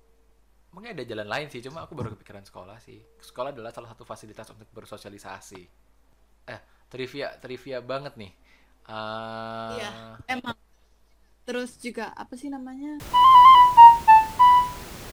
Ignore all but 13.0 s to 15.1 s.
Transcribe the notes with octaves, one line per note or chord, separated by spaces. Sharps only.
B5
C6
B5
C6
B5
A#5
A5
B5